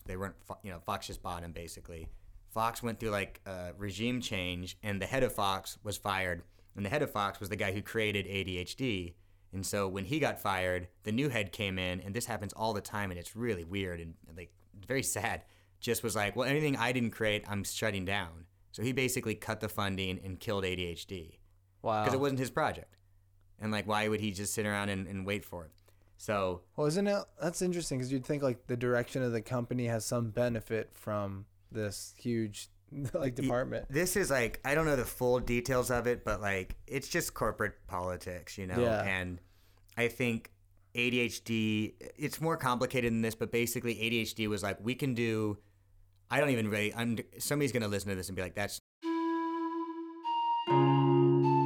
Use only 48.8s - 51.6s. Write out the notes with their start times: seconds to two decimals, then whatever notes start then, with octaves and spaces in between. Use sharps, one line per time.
49.02 E4
50.23 A#5
50.67 C#3 F4
51.43 A5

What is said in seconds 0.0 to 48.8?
They weren't, you know, Fox just bought them basically. Fox went through like a regime change, and the head of Fox was fired. And the head of Fox was the guy who created ADHD. And so when he got fired, the new head came in, and this happens all the time, and it's really weird and like very sad. Just was like, well, anything I didn't create, I'm shutting down. So he basically cut the funding and killed ADHD Wow. because it wasn't his project. And like, why would he just sit around and, and wait for it? So Well, isn't it? That's interesting because you'd think like the direction of the company has some benefit from this huge like department. this is like I don't know the full details of it, but like it's just corporate politics, you know. Yeah. And I think ADHD it's more complicated than this, but basically ADHD was like we can do I don't even really I'm somebody's going to listen to this and be like that's